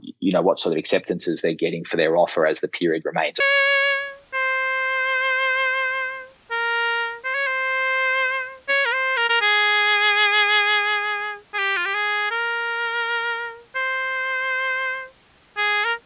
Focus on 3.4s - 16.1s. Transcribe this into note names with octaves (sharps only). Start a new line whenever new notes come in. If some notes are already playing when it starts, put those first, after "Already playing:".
Already playing: C#5
C5
A#4
C5
C#5
C5
C#5
A#4
C5
A#4
A#4
G#4
G#4
G4
F4
G4
G#4
A#4
C5
G#4
A#4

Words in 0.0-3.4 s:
you know, what sort of acceptances they're getting for their offer as the period remains